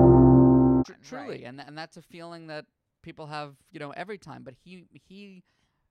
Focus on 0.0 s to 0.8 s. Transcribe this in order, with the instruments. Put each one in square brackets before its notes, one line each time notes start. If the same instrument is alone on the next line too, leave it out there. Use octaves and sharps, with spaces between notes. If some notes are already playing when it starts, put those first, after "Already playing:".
Already playing: [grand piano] C2 C3 F3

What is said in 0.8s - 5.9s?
Tr- truly, right? and th- and that's a feeling that people have, you know, every time. But he he